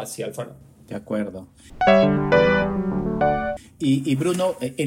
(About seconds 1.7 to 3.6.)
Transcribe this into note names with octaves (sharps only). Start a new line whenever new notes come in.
F#5
G3 C#5 E5
D3
G3
E2 B4 D5
G3
G3
F#3
D2
A3
D2 D5 F#5